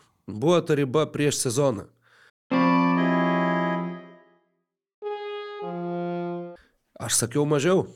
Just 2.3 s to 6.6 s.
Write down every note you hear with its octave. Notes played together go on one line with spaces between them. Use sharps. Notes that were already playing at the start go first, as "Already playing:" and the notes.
F3 C4 D5 A5 B5 C#6
E4 G4 G#4 C#5 D#5
G#4
F3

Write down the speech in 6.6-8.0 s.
Aš sakiau mažiau.